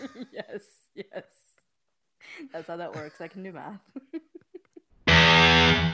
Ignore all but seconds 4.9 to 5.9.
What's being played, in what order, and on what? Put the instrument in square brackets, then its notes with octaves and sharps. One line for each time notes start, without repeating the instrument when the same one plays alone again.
[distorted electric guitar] E2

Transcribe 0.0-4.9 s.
yes. Yes. That's how that works. I can do math.